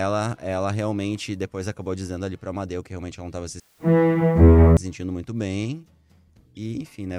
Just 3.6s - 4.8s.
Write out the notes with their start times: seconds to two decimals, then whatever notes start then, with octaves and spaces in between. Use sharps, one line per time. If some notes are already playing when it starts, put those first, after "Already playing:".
3.83 E3
4.36 E2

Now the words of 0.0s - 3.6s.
Ela, ela realmente depois acabou dizendo ali pro Amadeu que realmente ela não tava se